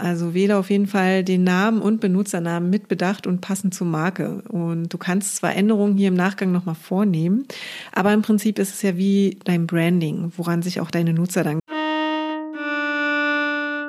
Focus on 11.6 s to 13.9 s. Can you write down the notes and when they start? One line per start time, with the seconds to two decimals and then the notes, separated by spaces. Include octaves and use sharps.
11.70 D#4
12.57 D4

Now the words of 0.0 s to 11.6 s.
Also wähle auf jeden Fall den Namen und Benutzernamen mit Bedacht und passend zur Marke. Und du kannst zwar Änderungen hier im Nachgang noch mal vornehmen, aber im Prinzip ist es ja wie dein Branding, woran sich auch deine Nutzer dann